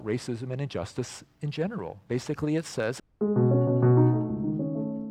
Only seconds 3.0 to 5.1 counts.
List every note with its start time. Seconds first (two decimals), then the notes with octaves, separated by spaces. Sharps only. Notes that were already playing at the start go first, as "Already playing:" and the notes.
3.21 G#3
3.36 B2
3.51 C#4
3.67 B2
3.82 B2
3.97 D#4
4.13 A3
4.29 C#2
4.43 D#3
4.59 C#4
4.75 A3